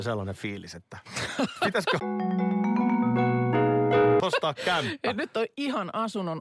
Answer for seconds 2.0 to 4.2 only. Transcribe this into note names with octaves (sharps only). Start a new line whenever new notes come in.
G#3 F#4 B4 F#5
F#3
F#3
G#3 F#4 B4 F#5
G#3
A#3
B3 F#4 B4 F#5
A#3
B2
F#4 B4 F#5
D#4 G#4 B4 F5
A#2 D#4 G#4 B4 F5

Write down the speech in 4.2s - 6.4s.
ostaa kämppä. Nyt on ihan asunnon